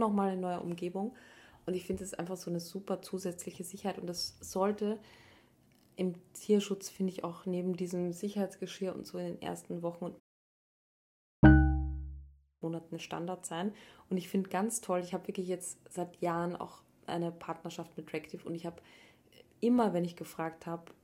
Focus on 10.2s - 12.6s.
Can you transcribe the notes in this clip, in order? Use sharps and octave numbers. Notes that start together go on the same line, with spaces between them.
C#2 D#4 G5 F#6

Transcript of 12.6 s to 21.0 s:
Monaten Standard sein. Und ich finde ganz toll, ich habe wirklich jetzt seit Jahren auch eine Partnerschaft mit Tractive und ich habe immer, wenn ich gefragt habe,